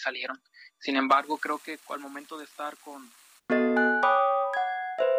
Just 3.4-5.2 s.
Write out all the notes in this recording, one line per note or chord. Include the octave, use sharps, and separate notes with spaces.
B3 F#4 A4 D#5 A6
G#5 F#6
C#5 G5 B5 D6 D#6
F#5 G#6
B4 C5 E5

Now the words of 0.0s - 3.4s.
salieron. Sin embargo, creo que al momento de estar con,